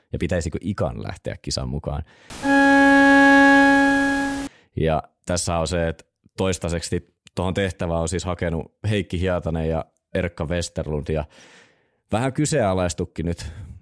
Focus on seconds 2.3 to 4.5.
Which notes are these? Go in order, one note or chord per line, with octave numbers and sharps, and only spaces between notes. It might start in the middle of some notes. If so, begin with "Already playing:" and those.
C#4 G#5